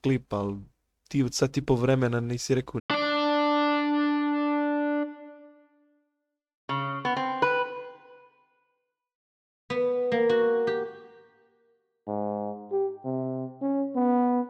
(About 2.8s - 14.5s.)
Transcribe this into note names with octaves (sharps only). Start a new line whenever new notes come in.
D4 D5
C#3
B3
C4
B4
B3
A#3
F#4
G4
G#2
G4
C3
C#4
B3